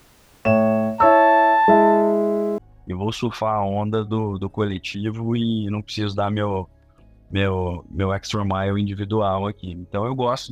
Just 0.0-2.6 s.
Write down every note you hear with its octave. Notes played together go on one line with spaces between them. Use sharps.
A2 C#5 E7
E4 C#5 A5 E6
G#3 E4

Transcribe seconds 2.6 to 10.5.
eu vou surfar a onda do, do coletivo e não preciso dar meu, meu, meu extra mile individual aqui. Então eu gosto